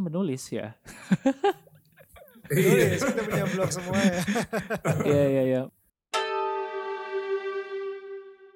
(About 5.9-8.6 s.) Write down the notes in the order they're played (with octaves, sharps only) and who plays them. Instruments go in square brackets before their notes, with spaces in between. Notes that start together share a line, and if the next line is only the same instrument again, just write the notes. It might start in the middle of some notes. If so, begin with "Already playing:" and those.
[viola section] G4 [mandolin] A4 D#5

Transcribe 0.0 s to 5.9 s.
menulis ya. Nulis, kita punya blog semua ya. Iya, iya, iya.